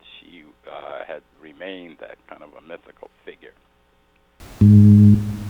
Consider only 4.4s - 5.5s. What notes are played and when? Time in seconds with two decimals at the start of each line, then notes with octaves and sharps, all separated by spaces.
4.61 G#2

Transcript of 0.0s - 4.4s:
she uh, had remained that kind of a mythical figure